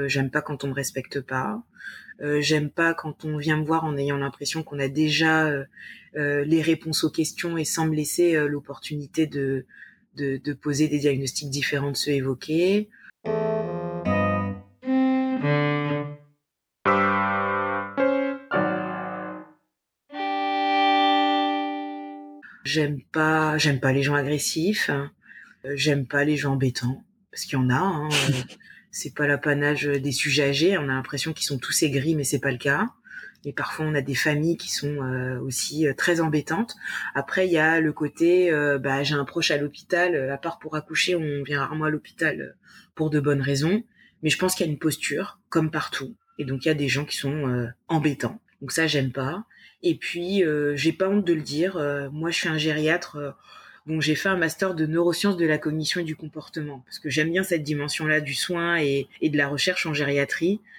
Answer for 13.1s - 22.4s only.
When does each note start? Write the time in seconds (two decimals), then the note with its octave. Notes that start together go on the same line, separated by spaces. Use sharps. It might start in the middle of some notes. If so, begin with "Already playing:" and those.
13.26 E2 A3
13.64 F3
14.05 G2 F3 B3 D#5
14.85 C4
15.41 D3
16.85 G2 G4 C5 D6 E6 B6
17.97 C#4 C5
18.51 G#1 F#3 D5 F6
20.12 D4 G4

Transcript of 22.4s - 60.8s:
J'aime pas j'aime pas les gens agressifs. j'aime pas les gens embêtants parce qu'il y en a. Hein, c'est pas l'apanage des sujets âgés. On a l'impression qu'ils sont tous aigris, mais c'est pas le cas. Et parfois, on a des familles qui sont euh, aussi euh, très embêtantes. Après, il y a le côté, euh, bah, j'ai un proche à l'hôpital. À part pour accoucher, on vient rarement à l'hôpital pour de bonnes raisons. Mais je pense qu'il y a une posture, comme partout. Et donc, il y a des gens qui sont embêtants. Donc ça, j'aime pas. Et puis, j'ai pas honte de le dire. moi, je suis un gériatre Bon, j'ai fait un master de neurosciences de la cognition et du comportement parce que j'aime bien cette dimension-là du soin et, de la recherche en gériatrie,